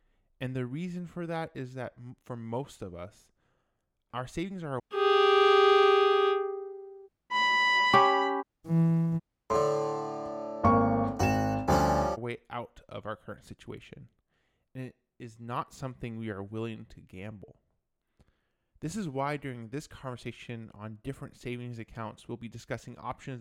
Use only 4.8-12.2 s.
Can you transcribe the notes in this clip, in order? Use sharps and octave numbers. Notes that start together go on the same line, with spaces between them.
G4 G#4
B5
C#4 G4
E3
A2 D3 C6
G#1 A#3 C#6
G#1 F#4 E7
D2 F3 G3 C#4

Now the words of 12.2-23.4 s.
way out of our current situation, and it is not something we are willing to gamble. This is why during this conversation on different savings accounts, we'll be discussing options